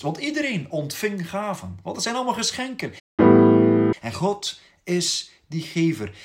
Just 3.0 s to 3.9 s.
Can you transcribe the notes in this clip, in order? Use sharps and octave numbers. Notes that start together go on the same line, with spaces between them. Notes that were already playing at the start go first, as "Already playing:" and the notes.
A2 E3 G3 B3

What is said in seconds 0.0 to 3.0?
Want iedereen ontving gaven, want het zijn allemaal geschenken.